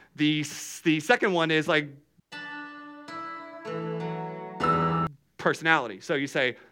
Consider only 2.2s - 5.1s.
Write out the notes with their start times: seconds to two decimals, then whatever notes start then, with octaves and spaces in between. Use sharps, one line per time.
2.32 D4 A5 B5
3.08 E4
3.65 E3 A3
4.00 F#3
4.60 E2 G#2 E3 G3 E6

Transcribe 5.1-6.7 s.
personality. So you say,